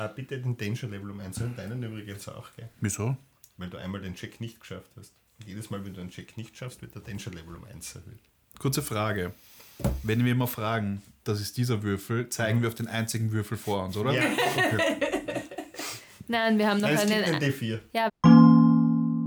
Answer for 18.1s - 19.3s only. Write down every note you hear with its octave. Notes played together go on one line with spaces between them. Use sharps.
E3 A#3 C#4 C6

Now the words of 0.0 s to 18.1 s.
Ah, bitte den Danger Level um einzeln. Deinen übrigens auch, gell? Wieso? Weil du einmal den Check nicht geschafft hast. Und jedes Mal, wenn du einen Check nicht schaffst, wird der Danger Level um 1 erhöht. Kurze Frage. Wenn wir immer fragen, das ist dieser Würfel, zeigen wir auf den einzigen Würfel vor uns, oder? Ja. Okay. Nein, wir haben noch Nein, es gibt einen. einen D4. ja,